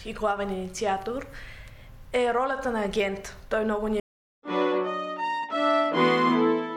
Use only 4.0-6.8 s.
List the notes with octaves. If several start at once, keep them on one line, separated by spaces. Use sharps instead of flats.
F#3 D4 F#4 B4
D#5
A#5
D4 E5
E3 A3 B3 F#4 B4 C6
E4 A4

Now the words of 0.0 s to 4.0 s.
и главен инициатор, е ролята на агент. Той много ни